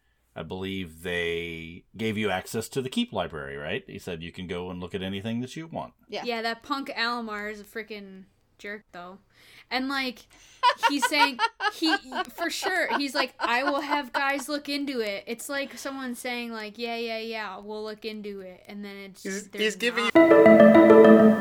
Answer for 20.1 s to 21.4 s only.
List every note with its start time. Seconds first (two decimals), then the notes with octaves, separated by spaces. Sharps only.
20.15 E4 E5
20.31 A4 D5
20.46 A3 E5
20.60 A3 D5
20.75 E4 E5
20.90 A4 D5
21.04 A3 D5
21.20 A3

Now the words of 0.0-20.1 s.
I believe they gave you access to the keep library, right? He said you can go and look at anything that you want. Yeah. Yeah, that punk Alamar is a freaking jerk though. And like he's saying he for sure he's like I will have guys look into it. It's like someone saying like yeah yeah yeah we'll look into it and then it's He's, he's giving not.